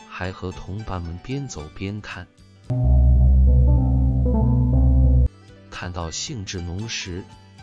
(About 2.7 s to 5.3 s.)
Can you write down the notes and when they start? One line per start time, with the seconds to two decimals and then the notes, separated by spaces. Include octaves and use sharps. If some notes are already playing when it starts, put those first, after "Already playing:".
Already playing: B2 C4
2.83 C2
3.15 C2
3.47 B2
3.67 D4
3.78 C2 C4
4.10 C2
4.25 B3
4.34 A3
4.41 B2 B3
4.72 C2 C4
5.04 B2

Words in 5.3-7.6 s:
看到兴致浓时，